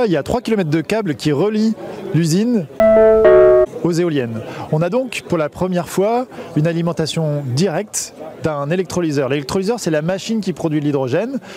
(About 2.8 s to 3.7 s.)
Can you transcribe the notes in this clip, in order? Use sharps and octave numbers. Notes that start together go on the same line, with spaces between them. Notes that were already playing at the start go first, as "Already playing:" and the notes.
Already playing: A3 E5
A4
F#4 D#5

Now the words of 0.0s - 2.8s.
Il y a 3 km de câbles qui relient l'usine